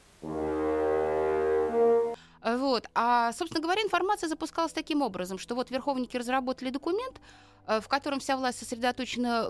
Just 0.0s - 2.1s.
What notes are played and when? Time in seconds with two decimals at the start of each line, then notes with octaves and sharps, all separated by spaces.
0.23 D#2
1.68 A#3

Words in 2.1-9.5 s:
Э, Вот. А, собственно говоря, информация запускалась таким образом, что вот верховники разработали документ, э, в котором вся власть сосредоточена